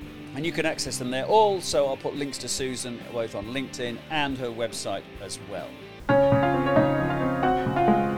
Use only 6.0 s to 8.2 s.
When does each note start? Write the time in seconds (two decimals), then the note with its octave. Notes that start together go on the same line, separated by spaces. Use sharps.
6.09 C#3 C#4 C#5
6.32 C#3
6.43 F4 F5
6.54 C4
6.66 C#5
6.76 C#3 D#4 D#5
6.99 F3
7.09 F4 F5
7.21 C4
7.43 C4 F#4 F#5
7.66 C#3
7.76 F4 F5
7.88 G#3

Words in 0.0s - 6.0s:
And you can access them there. Also, I'll put links to Susan both on LinkedIn and her website as well.